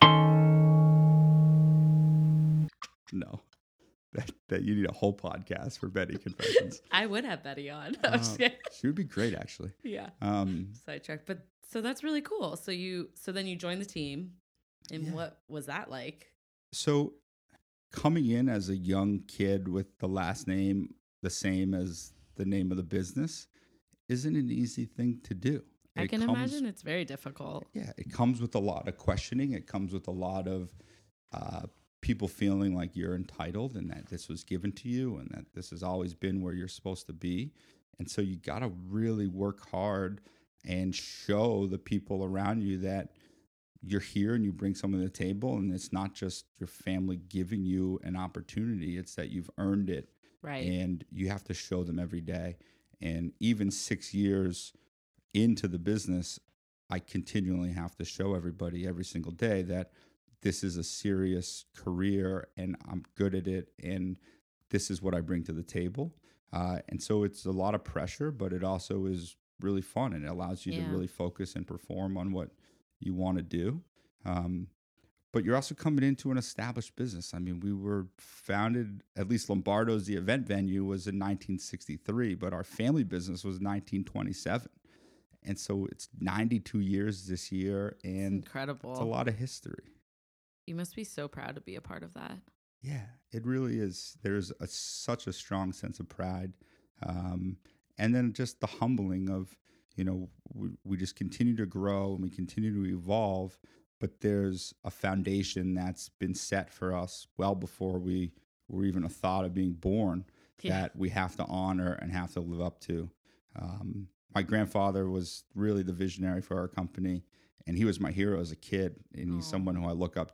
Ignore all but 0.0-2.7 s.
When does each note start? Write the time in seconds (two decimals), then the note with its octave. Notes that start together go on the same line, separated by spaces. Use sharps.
0.02 D#3 C#4 A4 C6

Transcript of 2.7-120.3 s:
No. That, that you need a whole podcast for Betty confessions. I would have Betty on. Uh, she would be great, actually. Yeah. Um, Sidetrack. But so that's really cool. So you so then you joined the team. And Yeah. what was that like? so coming in as a young kid with the last name the same as the name of the business isn't an easy thing to do. I It can comes- imagine it's very difficult. Yeah, it comes with a lot of questioning. It comes with a lot of uh, people feeling like you're entitled and that this was given to you and that this has always been where you're supposed to be. And so you got to really work hard and show the people around you that you're here and you bring something to the table and it's not just your family giving you an opportunity it's that you've earned it Right. and you have to show them every day and even 6 years into the business I continually have to show everybody every single day that this is a serious career and I'm good at it and this is what I bring to the table. Uh, and so it's a lot of pressure, but it also is really fun and it allows you Yeah. to really focus and perform on what you want to do. Um, but you're also coming into an established business. I mean, we were founded, at least Lombardo's, the event venue was in 1963, but our family business was 1927. And so it's 92 years this year, It's and incredible. it's a lot of history. You must be so proud to be a part of that. Yeah, it really is. There's a, such a strong sense of pride. Um, and then just the humbling of, you know, we, we just continue to grow and we continue to evolve, but there's a foundation that's been set for us well before we were even a thought of being born Yeah. that we have to honor and have to live up to. Um, my grandfather was really the visionary for our company, and he was my hero as a kid, and he's someone who I look up